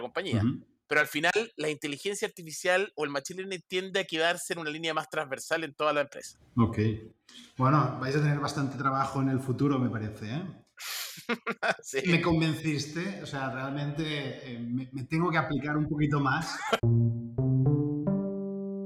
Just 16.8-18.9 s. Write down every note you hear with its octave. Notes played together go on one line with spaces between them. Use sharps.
A#2
C3
D3
G3